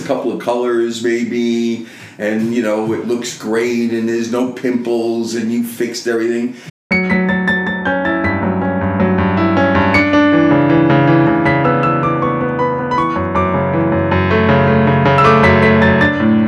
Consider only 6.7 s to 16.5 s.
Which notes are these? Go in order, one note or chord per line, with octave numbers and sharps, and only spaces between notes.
F#3 C#7
F#3 B6
F#3 A6
F#3 A6
F#3 A6
C#4 G6
E4 A6
G2 B6
F#3
C#4
G2
F#3
G2
E4
C#4
G2
D4 C#7
D4
E3
C#3
E3
C#3
E3
C#3
C#3 B6
B3 E6
E3 E6
E3 D6
B3 C#6
B3
B3 B5
B3
B5
E3 C#6
F#2
F#2 D6
C#3
E3
F#2
F#2
A3
C#3
A3
C#3
C#3
E6
A3 D6
F#2 B6
A3 B6
F#2 A6
D4 A6
A2